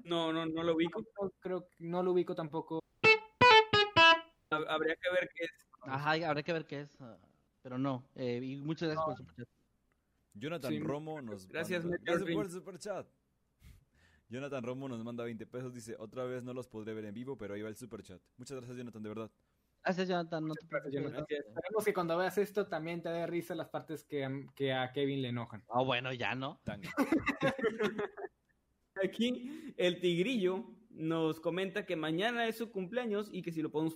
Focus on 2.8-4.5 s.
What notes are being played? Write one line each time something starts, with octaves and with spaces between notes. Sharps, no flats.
A4
B4
A4
G#4
E4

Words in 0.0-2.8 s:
No, no, no lo ubico. No, creo que no lo ubico tampoco.